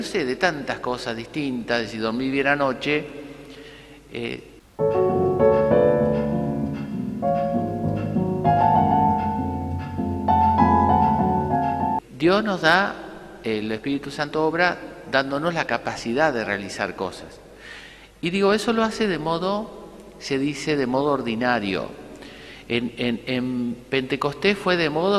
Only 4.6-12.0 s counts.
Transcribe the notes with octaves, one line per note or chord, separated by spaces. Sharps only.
G#1 A4 C#5
F#4
F#2 C#3 F3 F#4
D2 A4 C#5
D3 F3 B4 D5
D2
C#3 F3
C#2
B2 F#3
A1 C#5 F5
G#2 F3 G#3
G#1
G#2 F#3
G#1 F5 G#5
F#5 A5
F#2 F3 G#3 F#5 A5
F#5 A5
F1
F2 D3 F3
F#1
F2 F3 G#3
F1 F#5 A5
F2 F3 G#3 G#5 B5
D2 F#5 A5
D3 F#3 F#5 A5
F2 F5 G#5
F3 G#3 F#5 A5